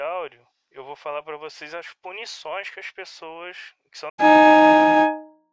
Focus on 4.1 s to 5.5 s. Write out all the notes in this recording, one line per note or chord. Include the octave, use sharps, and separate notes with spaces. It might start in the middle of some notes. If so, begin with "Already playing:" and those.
D#4 G#5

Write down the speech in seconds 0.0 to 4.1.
áudio, eu vou falar para vocês as punições que as pessoas que são